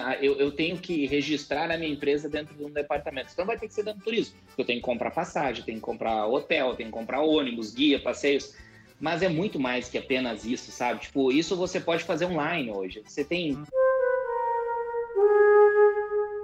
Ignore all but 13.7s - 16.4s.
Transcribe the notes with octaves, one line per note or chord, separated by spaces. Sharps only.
C5
B4
A#4
G4
G#4